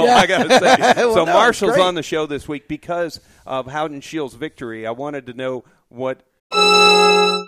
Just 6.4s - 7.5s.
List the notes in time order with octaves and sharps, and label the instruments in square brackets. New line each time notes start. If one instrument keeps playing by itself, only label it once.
[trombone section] F#3 G#4 [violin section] E6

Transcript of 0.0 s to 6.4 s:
Yeah. I got to say. Well, so no, Marshall's on the show this week because of Haudenschild's victory. I wanted to know what